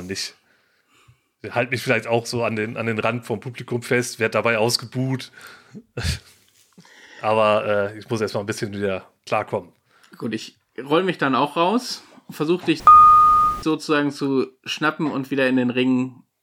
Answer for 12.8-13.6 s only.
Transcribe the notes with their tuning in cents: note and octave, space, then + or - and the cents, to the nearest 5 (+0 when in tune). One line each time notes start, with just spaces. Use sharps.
D#6 -20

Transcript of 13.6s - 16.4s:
sozusagen zu schnappen und wieder in den Ring